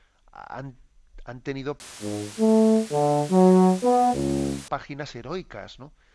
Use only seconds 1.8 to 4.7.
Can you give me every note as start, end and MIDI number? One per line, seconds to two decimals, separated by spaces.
2.01 2.25 44
2.39 2.79 57
2.92 3.22 50
3.30 3.73 54
3.83 4.11 59
4.14 4.54 37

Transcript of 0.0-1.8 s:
han, tenido